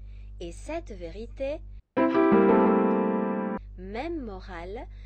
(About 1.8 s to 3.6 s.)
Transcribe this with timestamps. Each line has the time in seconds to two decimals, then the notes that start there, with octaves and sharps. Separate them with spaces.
1.97 C4 E4
2.14 E4 G4
2.32 G3 A#3
2.48 A3 C4
2.65 A3 C4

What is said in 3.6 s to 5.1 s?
même morale,